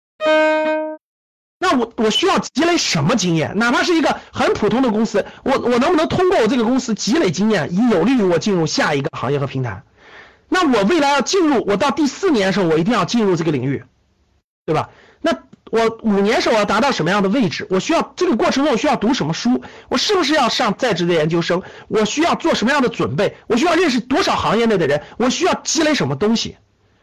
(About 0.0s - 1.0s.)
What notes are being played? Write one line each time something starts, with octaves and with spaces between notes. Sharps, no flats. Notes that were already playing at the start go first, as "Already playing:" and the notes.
D#4 D#5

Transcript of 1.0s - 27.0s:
那我我需要积累什么经验？哪怕是一个很普通的公司，我我能不能通过我这个公司积累经验，以有利于我进入下一个行业和平台？那我未来要进入，我到第四年的时候，我一定要进入这个领域。对吧？那我五年时候我要达到什么样的位置？我需要这个过程中我需要读什么书？我是不是要上在职的研究生？我需要做什么样的准备？我需要认识多少行业内的人？我需要积累什么东西？